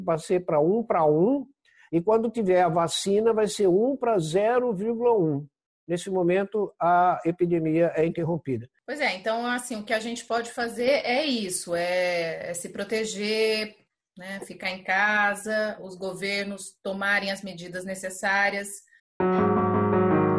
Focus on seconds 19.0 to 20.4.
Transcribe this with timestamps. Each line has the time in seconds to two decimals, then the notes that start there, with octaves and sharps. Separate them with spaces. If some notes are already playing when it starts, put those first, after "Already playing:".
19.20 F#3
19.38 G#2
19.57 G#2
19.74 G#2
19.93 F#3
20.11 D#3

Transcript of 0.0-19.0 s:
passar para 1 para 1, e quando tiver a vacina, vai ser 1 para 0,1 nesse momento a epidemia é interrompida. Pois é, então assim, o que a gente pode fazer é isso, é, é se proteger, né, ficar em casa, os governos tomarem as medidas necessárias